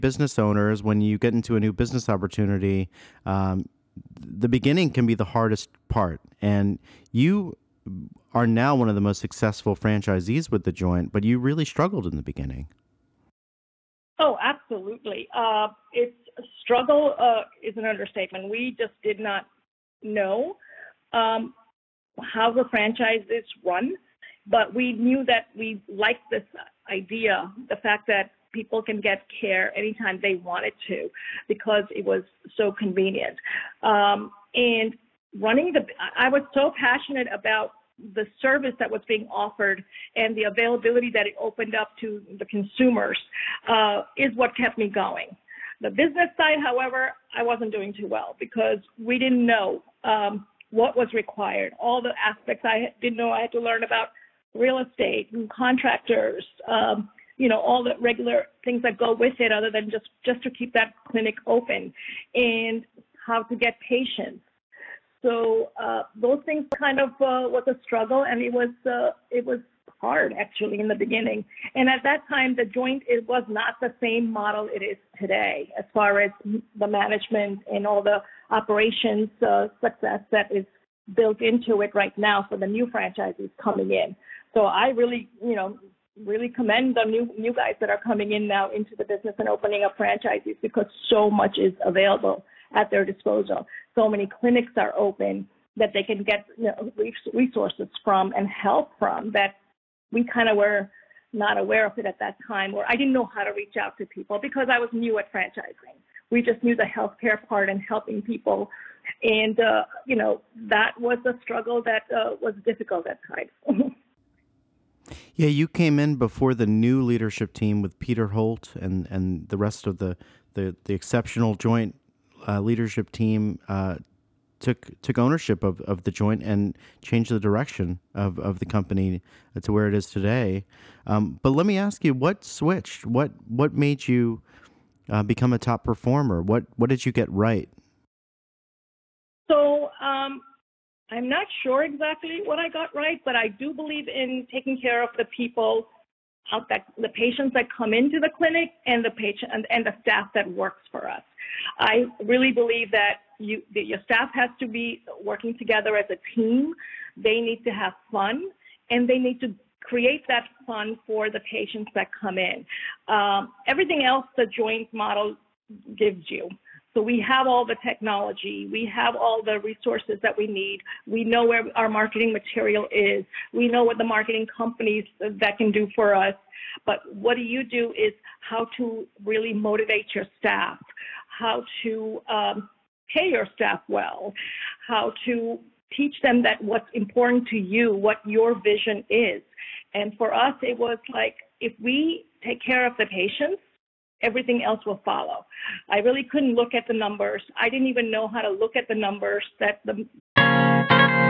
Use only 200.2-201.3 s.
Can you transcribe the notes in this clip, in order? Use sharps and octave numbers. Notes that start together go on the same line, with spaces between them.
C#3 F3 A#3 C#4 C#5
C#3 F3 A#3 C#4 C5
C#5
C5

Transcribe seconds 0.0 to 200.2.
business owners, when you get into a new business opportunity, um, the beginning can be the hardest part. And you are now one of the most successful franchisees with the joint, but you really struggled in the beginning. Oh, absolutely. Uh, it's struggle uh, is an understatement. We just did not know um, how the franchise is run, but we knew that we liked this idea, the fact that people can get care anytime they wanted to because it was so convenient. Um, and running the, I was so passionate about the service that was being offered and the availability that it opened up to the consumers uh, is what kept me going. The business side, however, I wasn't doing too well because we didn't know um, what was required. All the aspects I didn't know I had to learn about real estate and contractors, um, you know, all the regular things that go with it other than just, just to keep that clinic open and how to get patients. So uh, those things kind of uh, was a struggle, and it was uh, it was hard actually in the beginning. And at that time, the joint it was not the same model it is today, as far as the management and all the operations uh, success that is built into it right now for the new franchises coming in. So I really, you know, really commend the new new guys that are coming in now into the business and opening up franchises because so much is available at their disposal. So many clinics are open that they can get you know, resources from and help from that we kind of were not aware of it at that time or I didn't know how to reach out to people because I was new at franchising. We just knew the healthcare part and helping people. And, uh, you know, that was a struggle that uh, was difficult at times. Yeah, you came in before the new leadership team with Peter Holt and, and the rest of the, the, the exceptional joint uh, leadership team uh, took took ownership of, of the joint and changed the direction of, of the company to where it is today. Um, but let me ask you, what switched? What what made you uh, become a top performer? What what did you get right? So um, I'm not sure exactly what I got right, but I do believe in taking care of the people out that the patients that come into the clinic and the patient and, and the staff that works for us. I really believe that you that your staff has to be working together as a team. They need to have fun and they need to create that fun for the patients that come in. Um, everything else the joint model gives you. So we have all the technology. We have all the resources that we need. We know where our marketing material is. We know what the marketing companies that can do for us. But what do you do is how to really motivate your staff, how to um, pay your staff well, how to teach them that what's important to you, what your vision is. And for us, it was like if we take care of the patients, everything else will follow. I really couldn't look at the numbers. I didn't even know how to look at the numbers that the